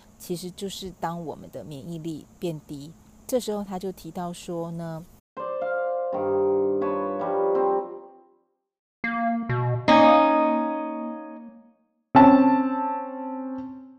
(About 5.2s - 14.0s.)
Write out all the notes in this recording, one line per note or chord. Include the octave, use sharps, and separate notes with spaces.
C5 D5
F5
G2 D#3
F4 B4 C#5 A5
F3 G3 D#4
C4
A#3
B2
A#3 C#4 D#4
C4 C#4 A5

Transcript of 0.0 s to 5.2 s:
其实就是当我们的免疫力变低，这时候他就提到说呢。